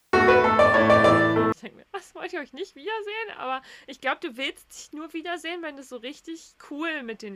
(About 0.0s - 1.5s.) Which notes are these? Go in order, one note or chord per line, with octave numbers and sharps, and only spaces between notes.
A3 F#4
B4
A3 A4
D5
A2 C#5
D5
E3 D5
A3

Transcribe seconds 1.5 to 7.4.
Ich denke mir, was wollt ihr euch nicht wiedersehen? Aber ich glaube, du willst dich nur wiedersehen, wenn es so richtig cool mit den